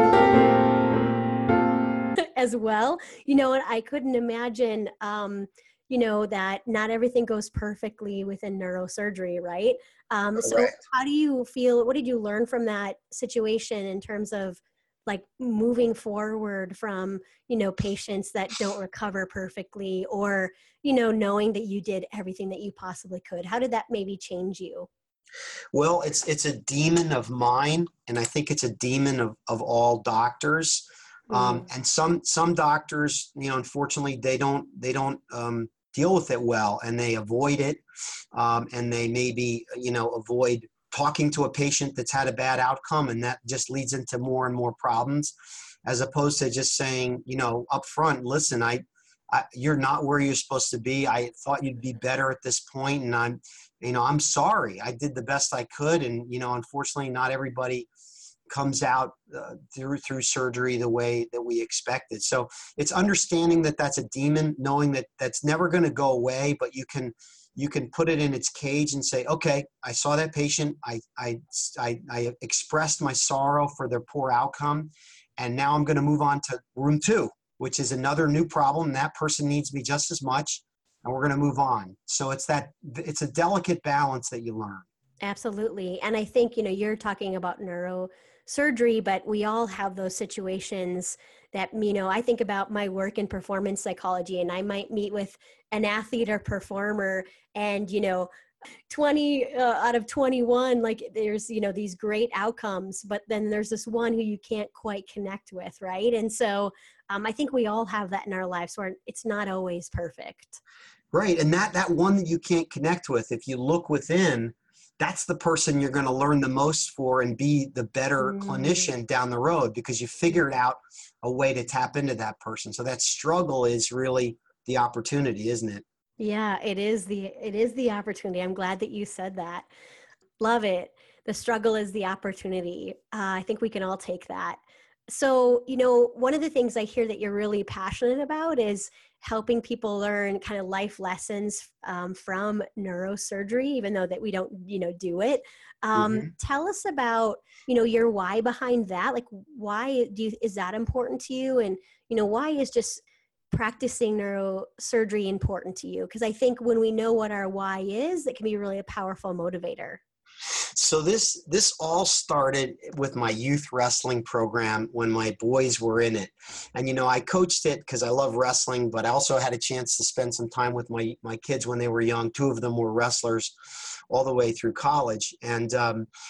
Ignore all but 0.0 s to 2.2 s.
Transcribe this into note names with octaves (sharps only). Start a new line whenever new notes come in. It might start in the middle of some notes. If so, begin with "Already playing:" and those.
Already playing: A#2 A3 C4 F4 A4
G4 A#4
A#2 A3 C4
A#2 A3 C4
A#2 A3 C4 F4 A4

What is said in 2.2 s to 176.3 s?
as well. You know and i couldn't imagine um, you know that not everything goes perfectly within neurosurgery right? Um, so how do you feel what did you learn from that situation in terms of like moving forward from you know patients that don't recover perfectly or you know knowing that you did everything that you possibly could. How did that maybe change you? Well it's it's a demon of mine and i think it's a demon of, of all doctors. Um, mm. and some some doctors you know unfortunately they don't they don't um, deal with it well and they avoid it um, and they maybe you know avoid talking to a patient that's had a bad outcome and that just leads into more and more problems as opposed to just saying you know up front listen I, I, you're not where you're supposed to be. I thought you'd be better at this point and i'm you know i'm sorry. I did the best i could and you know unfortunately not everybody comes out uh, through through surgery the way that we expected. So it's understanding that that's a demon knowing that that's never going to go away but you can you can put it in its cage and say, okay, I saw that patient. I, I, I, I expressed my sorrow for their poor outcome. And now I'm going to move on to room two, which is another new problem. That person needs me just as much. And we're going to move on. So it's that, it's a delicate balance that you learn. Absolutely. And I think, you know, you're talking about neurosurgery, but we all have those situations that, you know, I think about my work in performance psychology and I might meet with an athlete or performer and, you know, 20 uh, out of 21 like there's you know these great outcomes but then there's this one who you can't quite connect with right? And so um, i think we all have that in our lives where it's not always perfect. Right and that that one that you can't connect with if you look within that's the person you're going to learn the most for and be the better mm. clinician down the road because you figured out a way to tap into that person. So that struggle is really the opportunity, isn't it? Yeah, it is the it is the opportunity. I'm glad that you said that. Love it. The struggle is the opportunity. Uh, I think we can all take that. So, you know, one of the things I hear that you're really passionate about is helping people learn kind of life lessons um, from neurosurgery even though that we don't you know do it. Um, mm-hmm. tell us about you know your why behind that. Like why do you is that important to you? And you know why is just practicing neurosurgery important to you? Because i think when we know what our why is it can be really a powerful motivator So this this all started with my youth wrestling program when my boys were in it, and you know I coached it because I love wrestling, but I also had a chance to spend some time with my my kids when they were young. Two of them were wrestlers, all the way through college, and um,